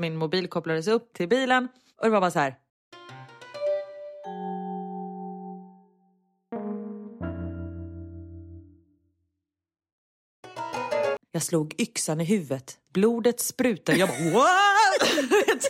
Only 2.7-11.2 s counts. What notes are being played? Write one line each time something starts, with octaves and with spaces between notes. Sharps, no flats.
F4
C3
A#4
B4
D5
G4
F#3 F#4 G#4 G5 A5
G#3 A#3
F2 D4 E4 F6
F#4
E4 A#4
B3 C4 G#4 A#4
A2 A#3 D4 D#5
G#4 C#5 E5 F5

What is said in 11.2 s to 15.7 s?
Jag slog yxan i huvudet. Blodet sprutade. Jag bara what?